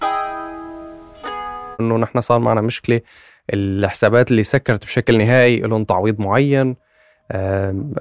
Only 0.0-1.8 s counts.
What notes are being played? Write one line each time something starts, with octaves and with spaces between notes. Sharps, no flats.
E4 G#4 D#5 G5
B3 D#4 G#4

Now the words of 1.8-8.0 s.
إنه نحن صار معنا مشكلة الحسابات اللي سكرت بشكل نهائي لهم تعويض معين آم،